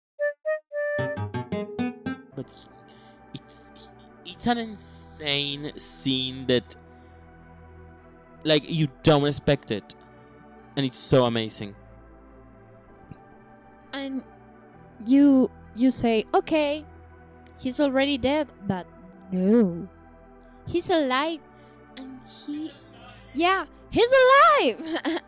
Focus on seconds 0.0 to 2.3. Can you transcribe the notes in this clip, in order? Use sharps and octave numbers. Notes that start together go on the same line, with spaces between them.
D5
D#5
D5
C3
G#2
B2
G#3
B3
C4